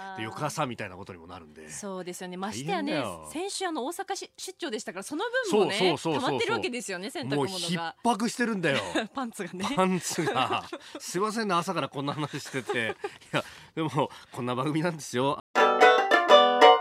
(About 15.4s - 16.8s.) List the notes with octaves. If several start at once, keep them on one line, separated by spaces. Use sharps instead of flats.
B2 G3 A4
A3 B4 D#5 F#5
G4
F4 D5
G#3 B3 D5
A#4 C5 D5 F#5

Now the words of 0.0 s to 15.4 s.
で翌朝みたいなことにもなるんで。そうですよねましてやね先週あの大阪し出張でしたからその分もね溜まってるわけですよね洗濯もう物逼が迫してるんだよ。パンツがねパンツが。すいませんね、朝からこんな話してて。いや、でも、こんな番組なんですよ。